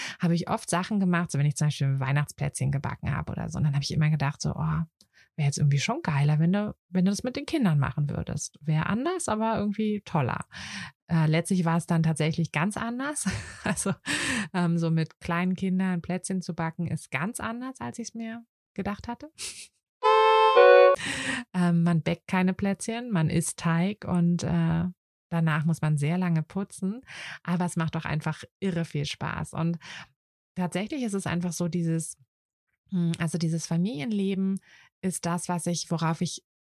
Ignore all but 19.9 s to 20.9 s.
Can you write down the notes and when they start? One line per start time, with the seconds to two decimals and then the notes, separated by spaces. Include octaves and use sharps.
20.04 A4 C5
20.56 F#4 B4 C#5